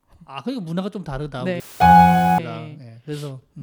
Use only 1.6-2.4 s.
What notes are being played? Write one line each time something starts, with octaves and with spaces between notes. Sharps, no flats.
F2 F#5 G#5